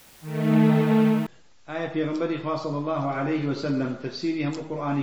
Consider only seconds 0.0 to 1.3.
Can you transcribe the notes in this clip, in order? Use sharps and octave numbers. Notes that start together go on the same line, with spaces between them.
D#3 A3